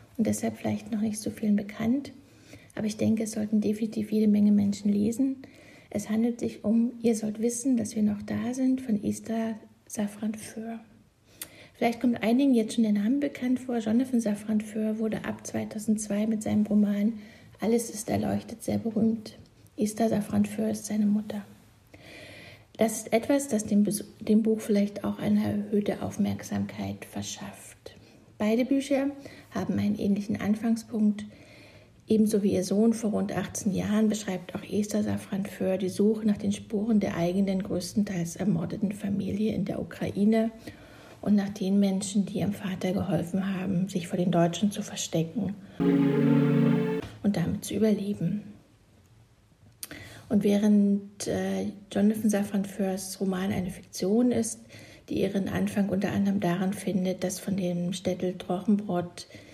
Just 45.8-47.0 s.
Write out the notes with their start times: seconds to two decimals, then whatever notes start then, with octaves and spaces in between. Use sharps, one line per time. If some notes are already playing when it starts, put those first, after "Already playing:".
Already playing: D3 F3 A#3 C#4 G#4
46.04 A4